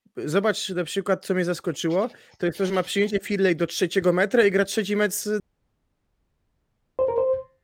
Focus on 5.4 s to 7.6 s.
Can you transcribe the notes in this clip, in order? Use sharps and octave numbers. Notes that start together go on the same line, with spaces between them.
C5
A#4
C5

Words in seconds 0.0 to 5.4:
zobacz na przykład, co mnie zaskoczyło, to jest to, że ma przyjęcie Firley do trzeciego metra i gra trzeci metr z